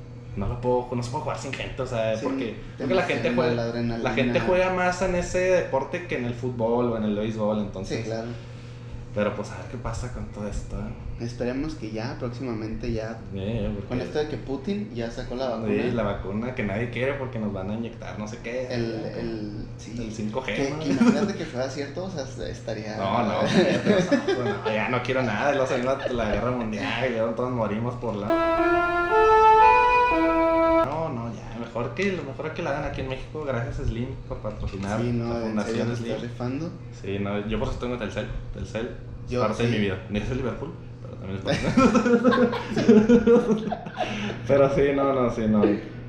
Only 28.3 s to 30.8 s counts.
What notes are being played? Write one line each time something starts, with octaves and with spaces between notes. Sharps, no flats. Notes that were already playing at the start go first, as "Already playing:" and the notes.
Already playing: E4
F4
A4
B4
E4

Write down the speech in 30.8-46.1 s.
No, no, ya, mejor que lo mejor que la hagan aquí en México, gracias a Slim por patrocinar Sí, la no, serio Fundación Slim. Sí, no, yo por eso tengo Telcel, Telcel Yo, parte de sí. mi vida. El Liverpool, pero sí, no, no, sí, no.